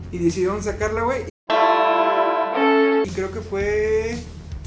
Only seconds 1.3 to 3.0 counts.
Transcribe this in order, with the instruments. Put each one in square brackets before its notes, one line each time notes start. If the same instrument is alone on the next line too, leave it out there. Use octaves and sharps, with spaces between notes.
[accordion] G3 E4 F4 [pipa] A3
[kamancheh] C#4 A4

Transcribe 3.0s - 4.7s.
Y creo que fue.